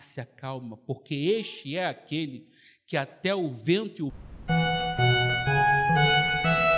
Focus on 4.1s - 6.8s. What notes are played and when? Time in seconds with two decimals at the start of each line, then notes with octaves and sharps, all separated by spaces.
4.49 E3 F#5
4.98 B2 F#5
5.46 C#3 G#5
5.89 E3
5.96 D3 F#5
6.44 E3 E5